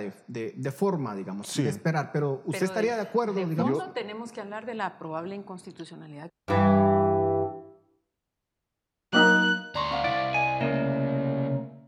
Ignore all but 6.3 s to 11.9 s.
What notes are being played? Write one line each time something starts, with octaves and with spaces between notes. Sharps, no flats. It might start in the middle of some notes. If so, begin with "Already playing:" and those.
G2 E3
F#3 A#3 D#4 F#6
D2 D5 A#5 C6 C#6
C4 F5 F#5
C3 E4 D5
D#5 G#5
C#3 A3 A#3 E5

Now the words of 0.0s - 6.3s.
de, de, forma, digamos, de esperar, pero ¿usted estaría de acuerdo? De digamos? tenemos que hablar de la probable inconstitucionalidad